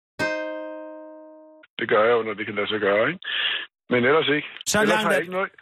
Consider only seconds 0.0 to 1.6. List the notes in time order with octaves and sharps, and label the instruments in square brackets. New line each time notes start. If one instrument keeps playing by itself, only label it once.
[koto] D#4 C5